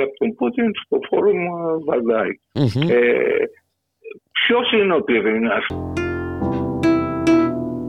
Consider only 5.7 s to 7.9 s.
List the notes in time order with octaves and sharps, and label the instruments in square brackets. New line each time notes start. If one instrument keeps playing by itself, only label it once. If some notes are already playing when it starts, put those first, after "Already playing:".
Already playing: [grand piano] F1 F2 C3
[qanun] F4
[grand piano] E2 C3 E3 G3
[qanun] E4
[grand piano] B2 B3 D4 F4 [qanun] E4